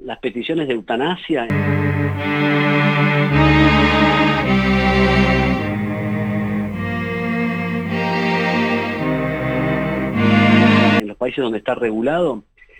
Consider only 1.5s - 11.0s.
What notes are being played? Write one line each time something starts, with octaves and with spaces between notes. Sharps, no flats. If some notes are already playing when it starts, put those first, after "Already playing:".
Already playing: G2 D3 G#3
D3 G3 D4
D2 D3 G#3 D#4 G#4
C2 C3 G3 C4 G4
A#1 G#2 D#3
G2 F3 A#3
G2 F3 A#3 D#4 G4
C2 C3 D#3
G#2 D#3 A#3 D4 F4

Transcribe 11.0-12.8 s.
en los países donde está regulado,